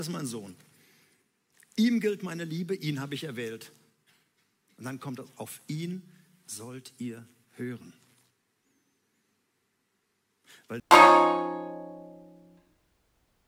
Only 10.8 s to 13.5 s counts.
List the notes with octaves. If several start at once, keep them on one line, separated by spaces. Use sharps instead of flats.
F3 C#4 D#4 C#5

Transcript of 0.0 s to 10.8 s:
ist mein Sohn. Ihm gilt meine Liebe, ihn habe ich erwählt. Und dann kommt es, auf ihn sollt ihr hören. Weil